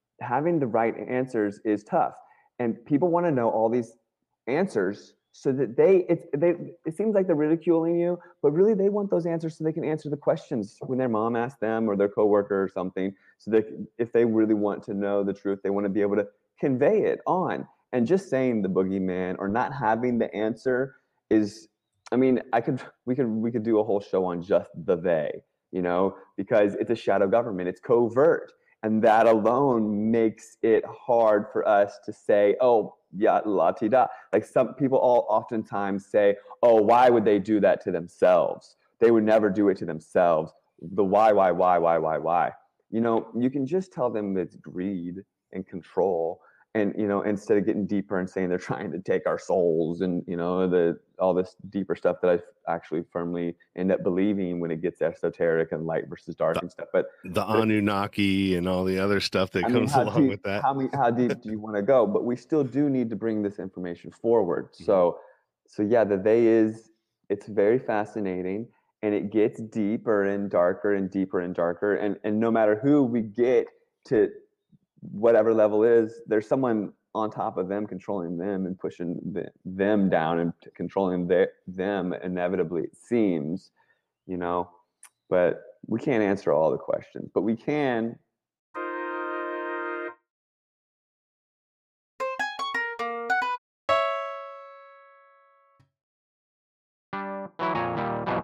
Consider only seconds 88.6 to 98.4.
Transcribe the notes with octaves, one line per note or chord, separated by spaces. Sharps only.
D#4 F4 A#4 C5 D#5
C5
G#5
C#6
A#4
A#3
F#5
B4
C#5 E5
G3 D4
E3 F#3 E4
F2 A#2 C#5 G#5 A#5
D#2 A#2 G3
B1 F2 G#2 B2 E3 G3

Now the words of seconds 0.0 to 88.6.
having the right answers is tough. And people want to know all these answers so that they it, they it seems like they're ridiculing you but really they want those answers so they can answer the questions when their mom asks them or their coworker or something so that if they really want to know the truth they want to be able to convey it on. And just saying the boogeyman or not having the answer is i mean i could we could we could do a whole show on just the they you know because it's a shadow government. It's covert and that alone makes it hard for us to say oh yeah la ti da. Like some people all oftentimes say oh why would they do that to themselves? They would never do it to themselves. The why why why why why why. You know you can just tell them it's greed and control and you know instead of getting deeper and saying they're trying to take our souls and you know the all this deeper stuff that i actually firmly end up believing when it gets esoteric and light versus dark the, and stuff but the anunnaki and all the other stuff that I comes mean, along deep, with that. how, how deep do you want to go? But we still do need to bring this information forward. Mm-hmm. so so yeah the they is it's very fascinating and it gets deeper and darker and deeper and darker. And and no matter who we get to whatever level is, there's someone on top of them controlling them and pushing the, them down and controlling their, them inevitably it seems you know? But we can't answer all the questions but we can